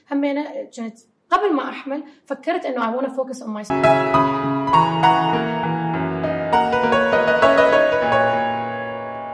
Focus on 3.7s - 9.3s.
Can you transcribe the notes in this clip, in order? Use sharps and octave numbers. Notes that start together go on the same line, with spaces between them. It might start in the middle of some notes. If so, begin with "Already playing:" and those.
Already playing: C#3 F#3 E5 G#5
C#3 E5 G#5
C#3 B5 D#6
C#3
B5
E3 A#5 C#6
E3 F#5 A#5
A#3
E3
F#2
D#4
A#3 F#5 A#5
B4
A#3
C#5
A#3 B4 D#5
B4 D#5
C#4 C#5 E5
B4 D#5
D#4 C#5
B4
A#2
C#5
A#2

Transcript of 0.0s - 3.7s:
همينة كنت قبل ما أحمل فكرت إنه I want to focus on my